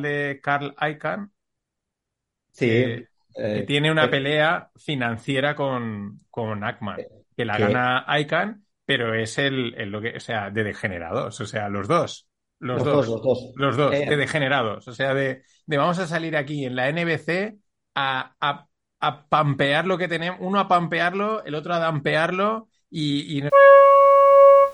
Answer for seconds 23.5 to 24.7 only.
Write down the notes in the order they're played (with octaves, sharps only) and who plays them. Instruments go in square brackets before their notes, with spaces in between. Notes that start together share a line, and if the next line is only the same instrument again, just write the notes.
[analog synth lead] C#5